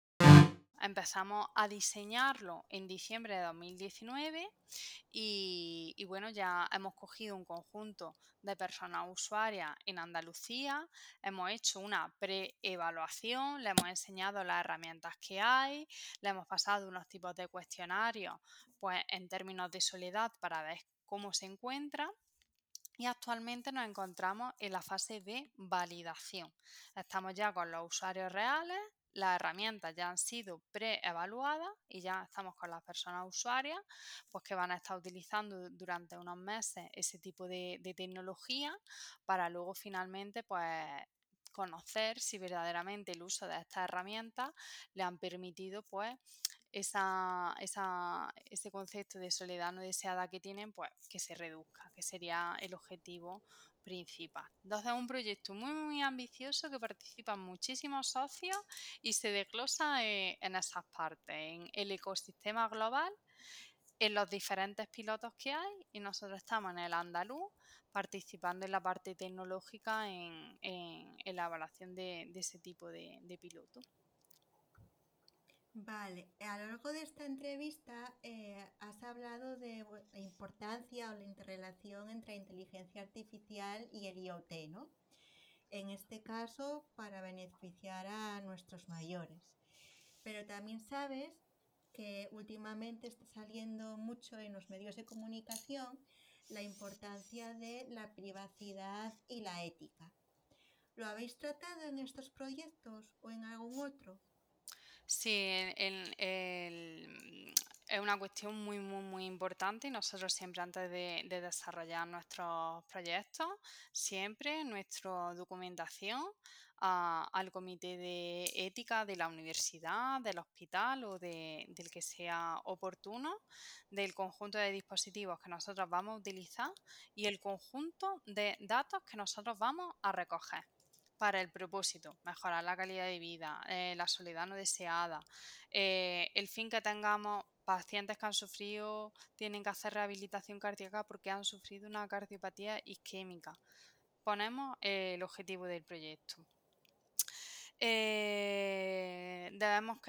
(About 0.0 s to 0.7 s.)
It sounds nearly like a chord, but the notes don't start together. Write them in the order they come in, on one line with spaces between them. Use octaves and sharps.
F3 D3 G2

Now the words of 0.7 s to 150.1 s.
empezamos a diseñarlo en diciembre de 2019 y, bueno, ya hemos cogido un conjunto de personas usuarias en Andalucía, hemos hecho una pre-evaluación, le hemos enseñado las herramientas que hay, le hemos pasado unos tipos de cuestionarios, pues en términos de soledad para ver cómo se encuentra y actualmente nos encontramos en la fase de validación. Estamos ya con los usuarios reales, las herramientas ya han sido preevaluadas y ya estamos con las personas usuarias pues que van a estar utilizando durante unos meses ese tipo de, tecnología para luego finalmente pues conocer si verdaderamente el uso de estas herramientas le han permitido pues esa, ese concepto de soledad no deseada que tienen, pues que se reduzca, que sería el objetivo principal. Entonces es un proyecto muy, muy ambicioso que participan muchísimos socios y se desglosa en, esas partes, en el ecosistema global en los diferentes pilotos que hay y nosotros estamos en el andaluz participando en la parte tecnológica en, la evaluación de, ese tipo de, piloto. Vale, a lo largo de esta entrevista eh, has hablado de la importancia o la interrelación entre inteligencia artificial y el IoT, ¿no? En este caso, para beneficiar a nuestros mayores. Pero también sabes que últimamente está saliendo mucho en los medios de comunicación la importancia de la privacidad y la ética. ¿Lo habéis tratado en estos proyectos o en algún otro? Sí, el, es una cuestión muy, muy, muy importante y nosotros siempre antes de, desarrollar nuestros proyectos, siempre nuestra documentación al comité de ética de la universidad, del hospital o del que sea oportuno, del conjunto de dispositivos que nosotros vamos a utilizar y el conjunto de datos que nosotros vamos a recoger para el propósito, mejorar la calidad de vida, eh, la soledad no deseada, eh, el fin que tengamos pacientes que han sufrido, tienen que hacer rehabilitación cardíaca porque han sufrido una cardiopatía isquémica. Ponemos eh, el objetivo del proyecto. debemos